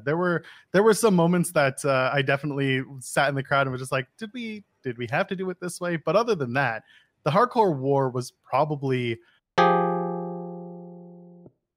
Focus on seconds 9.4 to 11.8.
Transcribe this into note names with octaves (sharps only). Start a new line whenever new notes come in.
F3 G4 G#4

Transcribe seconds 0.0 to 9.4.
There were there were some moments that uh, I definitely sat in the crowd and was just like, did we did we have to do it this way? But other than that, the hardcore war was probably